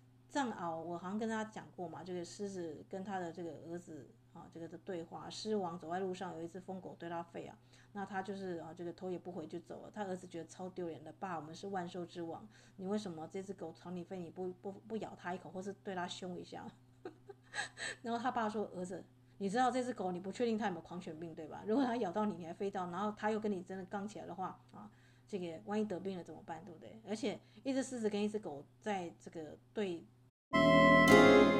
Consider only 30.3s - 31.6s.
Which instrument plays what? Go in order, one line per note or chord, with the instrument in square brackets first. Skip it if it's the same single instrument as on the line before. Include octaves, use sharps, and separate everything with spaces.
[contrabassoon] E1 [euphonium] C#4 [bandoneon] E5 C6
[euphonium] C4 [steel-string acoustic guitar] C#4 D#4 G#4 [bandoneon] F4 F5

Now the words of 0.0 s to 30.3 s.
藏獒，我好像跟大家讲过嘛，这个狮子跟他的这个儿子啊，这个的对话，狮王走在路上，有一只疯狗对他吠啊，那他就是啊，这个头也不回就走了。他儿子觉得超丢脸的，爸，我们是万兽之王，你为什么这只狗朝你吠，你不不不咬它一口，或是对它凶一下？然后他爸说：“儿子，你知道这只狗，你不确定它有没有狂犬病，对吧？如果它咬到你，你还飞到，然后它又跟你真的刚起来的话，啊，这个万一得病了怎么办，对不对？而且一只狮子跟一只狗在这个对